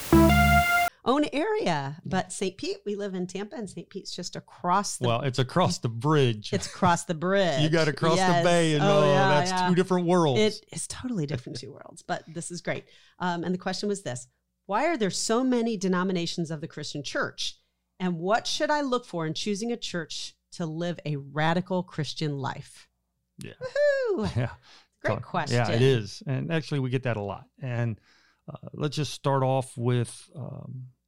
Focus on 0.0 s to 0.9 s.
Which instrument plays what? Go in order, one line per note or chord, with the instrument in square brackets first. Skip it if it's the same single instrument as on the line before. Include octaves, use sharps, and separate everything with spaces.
[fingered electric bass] D2 G#3 [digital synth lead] E4
[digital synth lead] F5